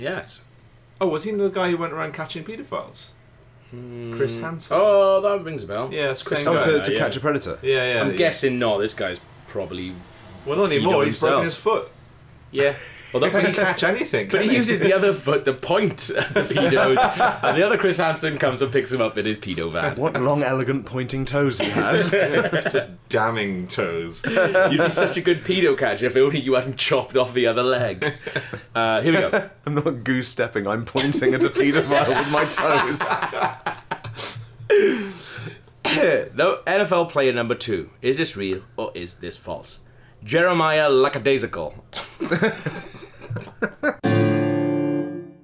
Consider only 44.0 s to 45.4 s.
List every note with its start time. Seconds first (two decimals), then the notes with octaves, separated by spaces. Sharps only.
44.04 A2 D3 F3 D4 F4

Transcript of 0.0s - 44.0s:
Yes. Oh, was he the guy who went around catching paedophiles? Chris hmm. Hansen. Oh, that rings a bell. Yeah, it's Chris same Oh, guy. to, to yeah. catch a predator. Yeah, yeah. I'm yeah. guessing not. This guy's probably Well, not anymore. know He's broken his foot. yeah. Well, that, He but, can't he's, catch anything. but can he uses the other foot to point at the pedos, and the other Chris Hansen comes and picks him up in his pedo van. What long, elegant, pointing toes he has. damning toes. You'd be such a good pedo catcher if only you hadn't chopped off the other leg. Uh, here we go. I'm not goose stepping. I'm pointing at a paedophile with my toes. no, NFL player number two. Is this real or is this false? Jeremiah Lackadaisical.